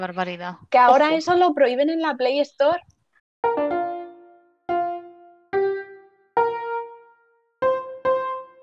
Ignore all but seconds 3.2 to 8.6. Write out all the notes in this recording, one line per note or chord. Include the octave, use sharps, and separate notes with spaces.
A#4
D4
F4
F4
G4
A#4
C5
C5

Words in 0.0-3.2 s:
barbaridad. Que ahora Ojo. eso lo prohíben en la Play Store.